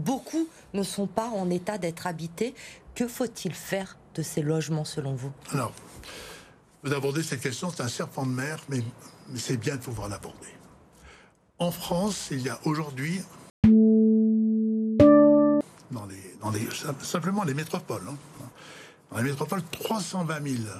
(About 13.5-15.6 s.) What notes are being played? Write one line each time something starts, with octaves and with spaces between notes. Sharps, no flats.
A3
D4 D5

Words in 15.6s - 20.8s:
dans les, simplement les métropoles. Hein. Dans les métropoles, 320 000